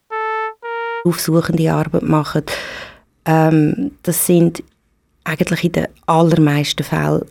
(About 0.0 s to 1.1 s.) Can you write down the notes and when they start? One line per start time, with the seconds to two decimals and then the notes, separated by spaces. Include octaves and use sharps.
0.12 A4
0.64 A#4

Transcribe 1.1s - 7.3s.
aufsuchende Arbeit machen, ähm, das sind eigentlich in den allermeisten Fällen